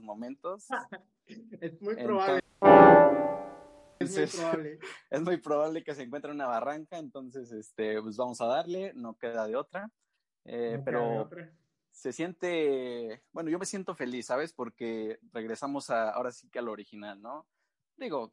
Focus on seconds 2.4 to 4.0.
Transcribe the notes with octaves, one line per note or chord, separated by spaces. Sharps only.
F2 C#3 E3 G3 D4